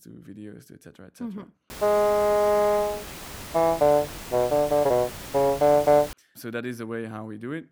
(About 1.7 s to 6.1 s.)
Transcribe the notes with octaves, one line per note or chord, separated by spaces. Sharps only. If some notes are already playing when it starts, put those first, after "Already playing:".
G#3
E3
D3
B2
D3
D3
C#3
B2
C#3
D3
D3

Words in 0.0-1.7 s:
to videos to etc. etc. Mm-hmm.